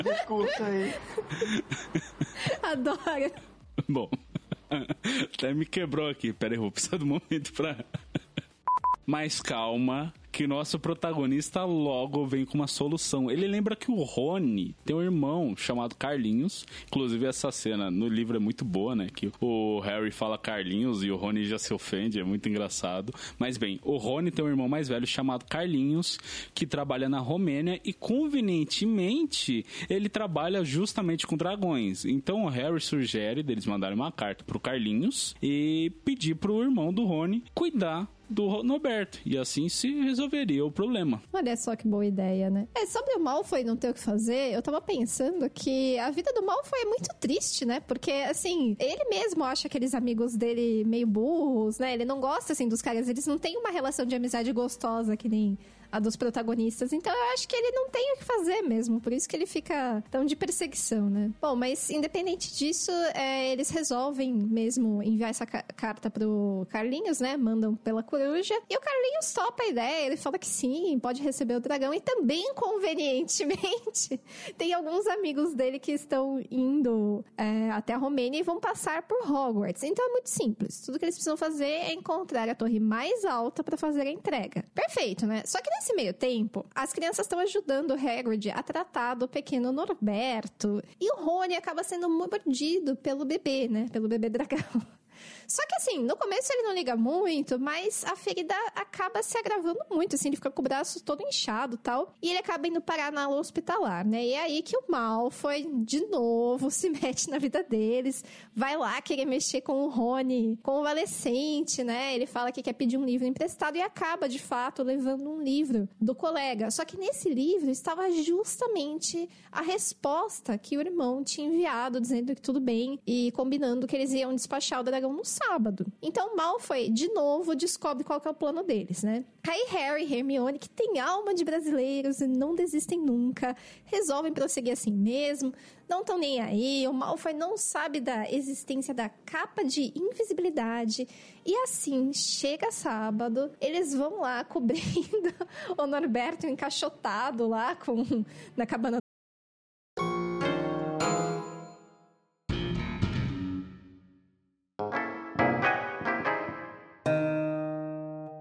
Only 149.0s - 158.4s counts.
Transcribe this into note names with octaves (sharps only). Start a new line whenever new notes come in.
A#1 C#6
D#3 C#4 D4 C5
E3 F3 G#3 F5
E1 A#1 D#2 F3
D#1 A#2
A1 F2 F#3
C2 G#2 C3
F#2
G#2
A#3 C#4 E4 A4
G1 C2 A#2 A#3 E4 G#4
G4 B4 C#5 D#5 F#5 G#5
A#3 C4 E4 G4
D#4 E4 G#4 C5 D5
D#3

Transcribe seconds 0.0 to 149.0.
discurso aí. Adoro. Bom, até me quebrou aqui. Pera aí, vou precisar do momento pra. Mais calma, que nosso protagonista logo vem com uma solução. Ele lembra que o Rony tem um irmão chamado Carlinhos. Inclusive, essa cena no livro é muito boa, né? Que o Harry fala Carlinhos e o Rony já se ofende, é muito engraçado. Mas bem, o Rony tem um irmão mais velho chamado Carlinhos, que trabalha na Romênia e convenientemente ele trabalha justamente com dragões. Então o Harry sugere deles mandarem uma carta pro Carlinhos e pedir pro irmão do Rony cuidar do Norberto. E assim se resolveria o problema. Olha só que boa ideia, né? É, sobre o Malfoy não ter o que fazer, eu tava pensando que a vida do Malfoy é muito triste, né? Porque, assim, ele mesmo acha aqueles amigos dele meio burros, né? Ele não gosta, assim, dos caras. Eles não têm uma relação de amizade gostosa que nem a dos protagonistas. Então eu acho que ele não tem o que fazer mesmo. Por isso que ele fica tão de perseguição, né? Bom, mas independente disso, é, eles resolvem mesmo enviar essa ca carta pro Carlinhos, né? Mandam pela coruja. E o Carlinhos topa a ideia. Ele fala que sim, pode receber o dragão. E também, convenientemente, tem alguns amigos dele que estão indo é, até a Romênia e vão passar por Hogwarts. Então é muito simples. Tudo que eles precisam fazer é encontrar a torre mais alta para fazer a entrega. Perfeito, né? Só que Nesse meio tempo, as crianças estão ajudando o Hagrid a tratar do pequeno Norberto. E o Rony acaba sendo mordido pelo bebê, né? Pelo bebê dragão. Só que assim, no começo ele não liga muito, mas a ferida acaba se agravando muito, assim, ele fica com o braço todo inchado tal. E ele acaba indo parar na hospitalar, né? E é aí que o Malfoy, de novo, se mete na vida deles, vai lá querer mexer com o Rony, adolescente, né? Ele fala que quer pedir um livro emprestado e acaba, de fato, levando um livro do colega. Só que nesse livro estava justamente a resposta que o irmão tinha enviado, dizendo que tudo bem e combinando que eles iam despachar o dragão no sábado. Então Malfoy, de novo, descobre qual é o plano deles, né? Aí Harry e Hermione, que tem alma de brasileiros e não desistem nunca, resolvem prosseguir assim mesmo, não estão nem aí, o Malfoy não sabe da existência da capa de invisibilidade, e assim, chega sábado, eles vão lá cobrindo o Norberto encaixotado lá com, na cabana